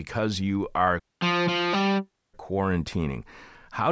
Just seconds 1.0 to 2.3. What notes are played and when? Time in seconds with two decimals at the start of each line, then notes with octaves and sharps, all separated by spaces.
1.22 F3
1.49 F3
1.74 G3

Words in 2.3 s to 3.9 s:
quarantining? How